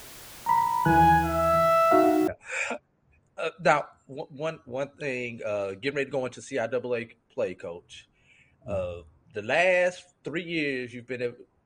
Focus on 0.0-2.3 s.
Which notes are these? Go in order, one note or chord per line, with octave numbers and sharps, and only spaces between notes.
A#5 B5
D#2 E3 G#5 F#6
E5
D#4 F#4 F5